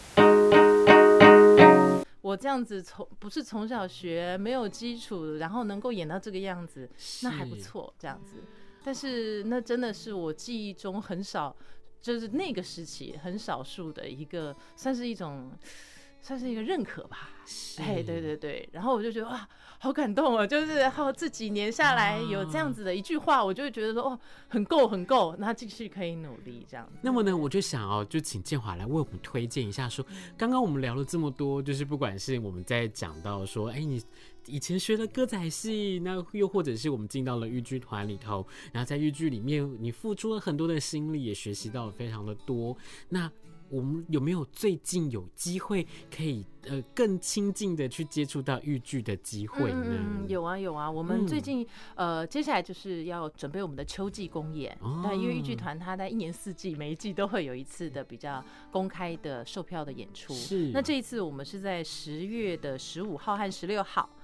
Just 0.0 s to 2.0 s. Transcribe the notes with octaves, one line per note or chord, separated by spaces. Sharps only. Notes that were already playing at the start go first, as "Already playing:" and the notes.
G#3 D#4 F#4
G#3 D#4 F#4
G#3 D#4 F#4
G#3 D#4 F#4
C#3 F#3 D#4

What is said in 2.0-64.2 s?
我这样子从不是从小学没有基础，然后能够演到这个样子，那还不错，这样子。但是那真的是我记忆中很少，就是那个时期很少数的一个，算是一种。算是一个认可吧，哎，对对对，然后我就觉得哇，好感动啊！就是然后这几年下来有这样子的一句话，我就会觉得说哦，很够很够，那继续可以努力这样子。那么呢，我就想哦，就请建华来为我们推荐一下，说刚刚我们聊了这么多，就是不管是我们在讲到说，哎，你以前学的歌仔戏，那又或者是我们进到了豫剧团里头，然后在豫剧里面，你付出了很多的心力，也学习到了非常的多，那。我们有没有最近有机会可以呃更亲近的去接触到豫剧的机会呢？嗯，有啊有啊，我们最近、嗯、呃接下来就是要准备我们的秋季公演。哦，因为豫剧团它在一年四季每一季都会有一次的比较公开的售票的演出。是，那这一次我们是在十月的十五号和十六号。